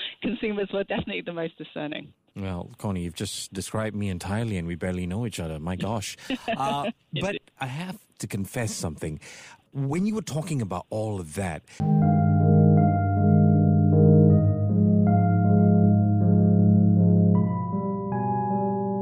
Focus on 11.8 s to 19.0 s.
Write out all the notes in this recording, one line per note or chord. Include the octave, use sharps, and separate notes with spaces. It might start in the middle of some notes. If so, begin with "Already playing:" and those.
Already playing: G2 D#3 G#3 G5
G2 F5
D#3 G#3
G2 F5
D#3 G#3
G2
D#3 G#3
G#2 D#5
F3 G#3
G#2 F5
F3 G#3
G#2
F3 G#3
G#2
F3 G#3
B2 B5
G3
B2 G#5
G3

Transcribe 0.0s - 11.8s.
consumers were definitely the most discerning. Well, Connie, you've just described me entirely and we barely know each other. My gosh. Uh, but I have to confess something. When you were talking about all of that,